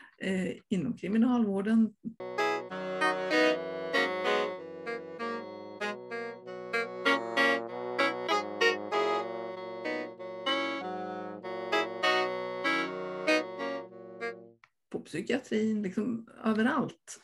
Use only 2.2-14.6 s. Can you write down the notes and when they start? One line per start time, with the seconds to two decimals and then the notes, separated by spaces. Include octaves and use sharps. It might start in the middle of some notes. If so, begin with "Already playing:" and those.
Already playing: B2 F#3
2.38 E4 G#4
2.69 F#2 D#3 F#3
3.00 D#4 F#4
3.31 F#2 E3 B3 D#4
3.94 G#2 F#3 A#3 C#4
4.24 G#3 B3
4.55 F#2 E3
4.87 A#3
5.18 G#2 F#3 A#3
5.80 B2 F#3 G#3
6.11 A#3
6.42 B2 F#3
6.73 A#3
7.04 A#2 F#3 A#3 C#4
7.36 A#3 C#4
7.67 B2 F#3
7.98 C#4 E4
8.29 G#2 F#3 E4 G#4
8.60 F#4 A#4
8.91 A#2 F#3 E4 G#4
9.53 A#2 F#3
9.84 B3 D#4
10.16 A#2 F#3
10.46 C#4 E4
10.77 G#2 F#3
11.40 A#2 F#3
11.71 E4 G#4
12.02 B2 F#3 D#4 F#4
12.64 F#2 D#3 F#3 C#4 E4
13.27 A#2 F#3 B3 D#4
13.58 A#3 C#4
13.89 A#2 F#3
14.20 A#3